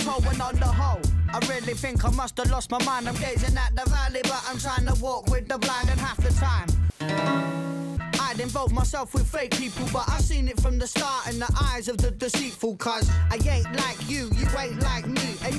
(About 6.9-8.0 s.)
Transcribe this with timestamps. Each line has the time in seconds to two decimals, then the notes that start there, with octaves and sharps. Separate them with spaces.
7.00 D#3
7.09 G3
7.17 E3
7.26 C#4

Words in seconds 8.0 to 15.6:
I'd involve myself with fake people, but I've seen it from the start in the eyes of the deceitful. Cause I ain't like you, you ain't like me. And